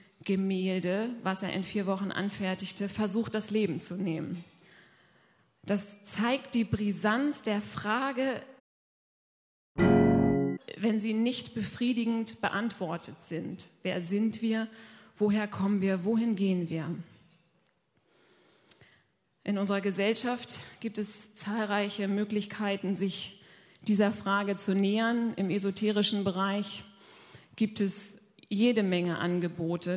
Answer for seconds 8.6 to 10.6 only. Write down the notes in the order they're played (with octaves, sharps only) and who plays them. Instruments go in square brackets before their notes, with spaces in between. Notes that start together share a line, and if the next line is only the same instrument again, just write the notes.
[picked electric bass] G#1 G#3 A#3 [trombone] C#3 [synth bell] F#3 F4 B6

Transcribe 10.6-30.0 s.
wenn sie nicht befriedigend beantwortet sind. Wer sind wir? Woher kommen wir? Wohin gehen wir? In unserer Gesellschaft gibt es zahlreiche Möglichkeiten, sich dieser Frage zu nähern. Im esoterischen Bereich gibt es jede Menge Angebote.